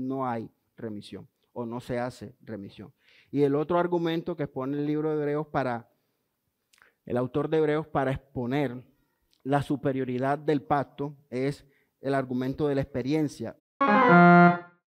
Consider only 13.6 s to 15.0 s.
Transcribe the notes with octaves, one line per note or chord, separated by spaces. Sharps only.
C#4
G#3
C4
B3
F3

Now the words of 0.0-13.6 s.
no hay remisión o no se hace remisión. Y el otro argumento que pone el libro de Hebreos para, el autor de Hebreos para exponer la superioridad del pacto es el argumento de la experiencia.